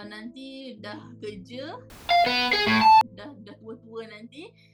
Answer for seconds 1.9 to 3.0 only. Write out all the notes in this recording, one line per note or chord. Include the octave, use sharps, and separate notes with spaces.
F5
B3
G#4
A2
A5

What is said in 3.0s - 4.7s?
dah dah tua-tua nanti